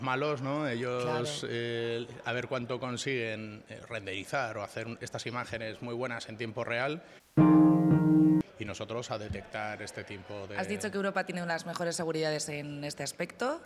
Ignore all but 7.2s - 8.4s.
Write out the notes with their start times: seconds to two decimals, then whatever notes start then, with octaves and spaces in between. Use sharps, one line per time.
7.37 D#3 F3 C4 D#4 G#4 D5
7.91 D#3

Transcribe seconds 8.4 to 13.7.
y nosotros a detectar este tipo de. Has dicho que Europa tiene unas mejores seguridades en este aspecto.